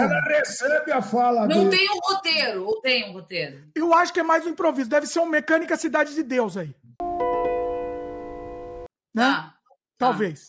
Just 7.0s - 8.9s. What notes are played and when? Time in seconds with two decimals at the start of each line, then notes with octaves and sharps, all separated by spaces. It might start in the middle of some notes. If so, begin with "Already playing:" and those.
Already playing: G#3 D4 F4
7.20 B4
7.33 A4
7.45 B4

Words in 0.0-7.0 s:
Ela recebe a fala Não dele. tem um roteiro, ou tem um roteiro? Eu acho que é mais um improviso. Deve ser um Mecânica Cidade de Deus aí.